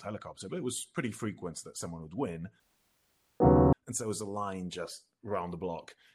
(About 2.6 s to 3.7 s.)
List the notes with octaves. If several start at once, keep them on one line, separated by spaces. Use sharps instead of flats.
D#2 C#3 F#3 B3